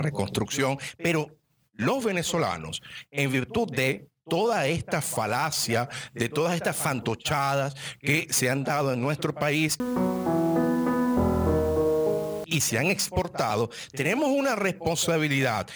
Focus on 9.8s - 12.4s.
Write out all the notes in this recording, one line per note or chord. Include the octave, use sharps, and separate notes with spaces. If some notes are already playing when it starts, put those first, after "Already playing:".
Already playing: B3
F#3
E3
B3
B3
E1
D#3
D#3
G#3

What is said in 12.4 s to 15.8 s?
y se han exportado, tenemos una responsabilidad